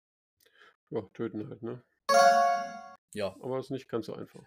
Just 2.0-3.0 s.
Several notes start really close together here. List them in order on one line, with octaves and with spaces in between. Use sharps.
C#5 F5 F#5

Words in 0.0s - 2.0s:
Ja, töten halt, ne?